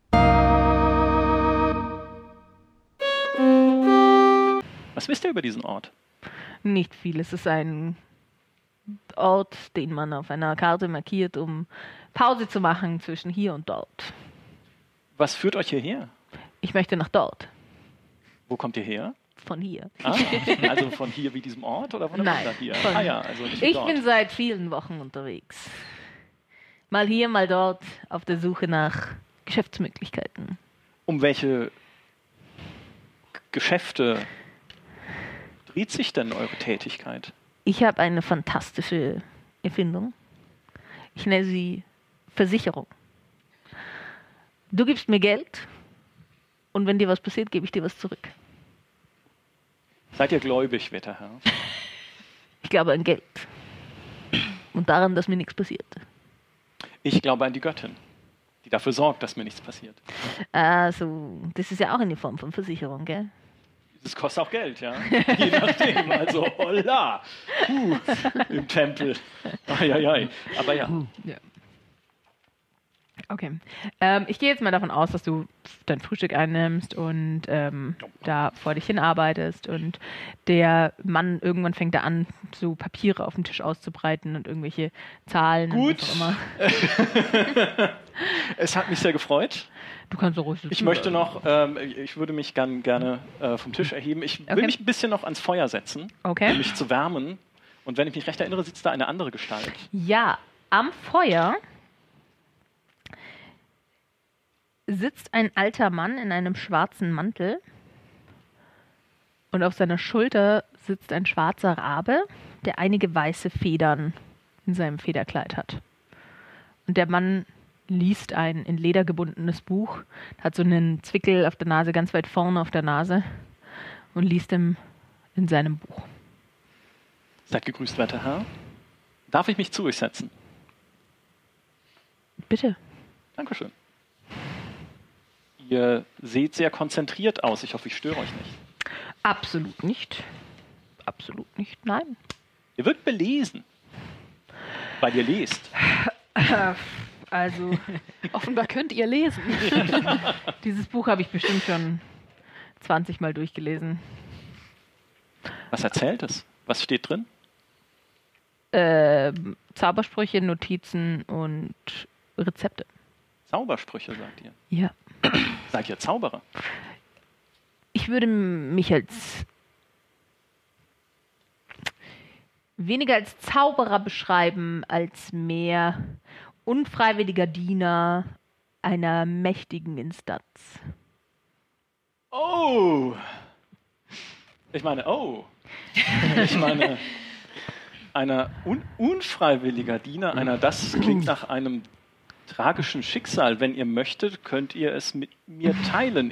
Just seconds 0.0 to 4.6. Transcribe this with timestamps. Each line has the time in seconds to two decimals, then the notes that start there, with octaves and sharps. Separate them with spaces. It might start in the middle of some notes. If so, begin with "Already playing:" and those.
0.13 C2 F#2 A#3 D#4 F5
3.01 C#5
3.37 C4
3.84 G4